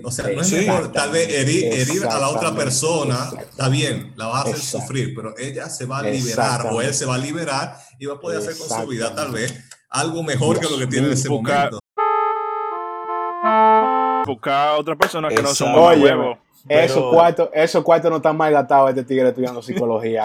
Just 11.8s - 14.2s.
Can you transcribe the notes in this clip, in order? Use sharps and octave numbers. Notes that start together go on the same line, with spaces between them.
G#4 A4
G#4
F4
F4
A3 A4
C4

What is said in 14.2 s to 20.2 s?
buscar a otra persona que no son huevos. Pero- Esos cuartos, esos cuartos no están mal gastados este tigre estudiando psicología.